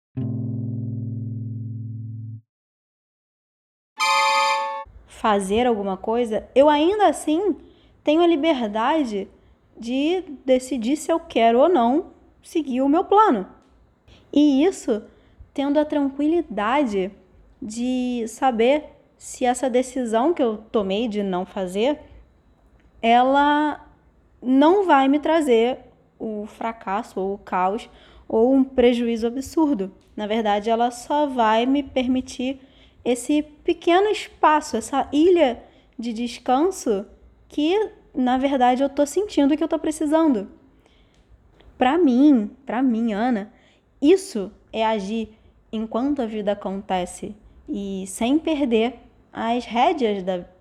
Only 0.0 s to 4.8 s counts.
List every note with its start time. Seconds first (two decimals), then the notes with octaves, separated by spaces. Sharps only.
0.17 A2 C3
4.00 C#5 A5 C6 D#6 D7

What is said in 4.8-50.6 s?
fazer alguma coisa, eu ainda assim tenho a liberdade de decidir se eu quero ou não seguir o meu plano. E isso tendo a tranquilidade de saber se essa decisão que eu tomei de não fazer, ela não vai me trazer o fracasso ou o caos ou um prejuízo absurdo. Na verdade, ela só vai me permitir esse pequeno espaço, essa ilha de descanso que, na verdade, eu tô sentindo que eu tô precisando. Para mim, para mim, Ana, isso é agir enquanto a vida acontece e sem perder as rédeas da,